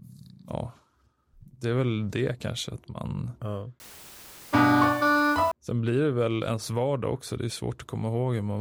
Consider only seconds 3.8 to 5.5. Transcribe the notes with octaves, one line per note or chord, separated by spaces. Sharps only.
G2 B2 D4
D5 C#6
D4
E5 B5